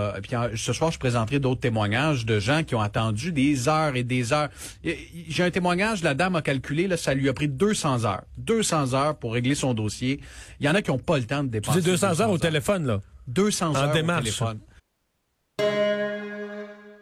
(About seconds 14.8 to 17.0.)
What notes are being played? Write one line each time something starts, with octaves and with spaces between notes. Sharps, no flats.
G#3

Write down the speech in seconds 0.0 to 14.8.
puis ce soir, je présenterai d'autres témoignages de gens qui ont attendu des heures et des heures. J'ai un témoignage, la dame a calculé, là, ça lui a pris 200 heures. 200 heures pour régler son dossier. Il y en a qui n'ont pas le temps de dépenser. Tu 200, heures au téléphone, là? 200 heures au téléphone